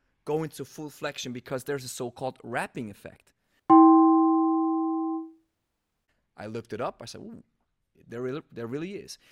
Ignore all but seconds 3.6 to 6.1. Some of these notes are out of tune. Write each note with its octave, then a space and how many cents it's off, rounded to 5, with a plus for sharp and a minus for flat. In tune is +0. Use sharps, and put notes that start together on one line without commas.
E4 -30 G5 +0 C6 +0